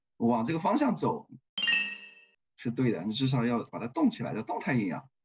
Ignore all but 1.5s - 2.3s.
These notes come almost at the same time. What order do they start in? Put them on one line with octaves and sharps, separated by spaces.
G7 F7 A#6 E7